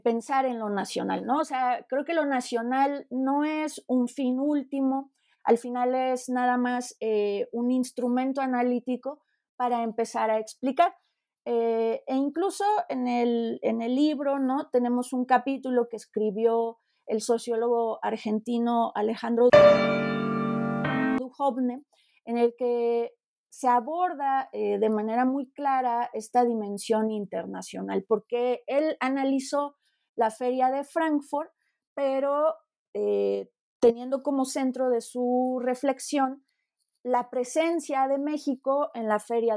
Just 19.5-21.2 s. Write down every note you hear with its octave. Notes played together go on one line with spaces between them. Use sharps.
D3 G3 A#3 C#4 E4 D5
A3 C4 D#4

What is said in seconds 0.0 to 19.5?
pensar en lo nacional, ¿no? O sea, creo que lo nacional no es un fin último, al final es nada más eh, un instrumento analítico para empezar a explicar. Eh, e incluso en el, en el libro, ¿no? Tenemos un capítulo que escribió el sociólogo argentino Alejandro